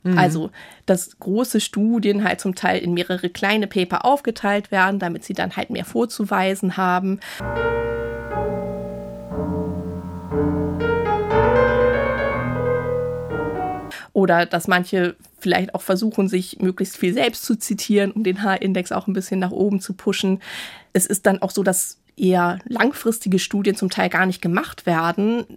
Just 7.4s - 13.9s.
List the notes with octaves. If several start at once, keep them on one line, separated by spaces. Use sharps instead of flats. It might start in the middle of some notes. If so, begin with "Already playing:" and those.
Already playing: C2 A#2
A#4
B1 A#2 G#4
F#1 F2 D3
F1 F2 D3
A#4
G#4
C2 A#2 A4
B4
C5
B4
C5
C#5
C5
C#5
E1 E2 B2 C5
B4
C5
B4
A1 G2 D#3 A#4
F#4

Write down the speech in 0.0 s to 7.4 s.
Mhm. Also, dass große Studien halt zum Teil in mehrere kleine Paper aufgeteilt werden, damit sie dann halt mehr vorzuweisen haben.